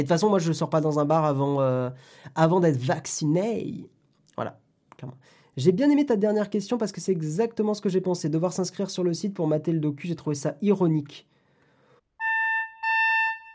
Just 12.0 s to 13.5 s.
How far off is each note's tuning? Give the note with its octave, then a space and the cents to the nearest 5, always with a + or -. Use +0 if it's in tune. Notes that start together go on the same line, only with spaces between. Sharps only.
A5 +25
A5 +30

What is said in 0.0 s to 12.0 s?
de toute façon, moi, je ne sors pas dans un bar avant, euh, avant d'être vacciné. Voilà, J'ai bien aimé ta dernière question parce que c'est exactement ce que j'ai pensé. Devoir s'inscrire sur le site pour mater le docu, j'ai trouvé ça ironique.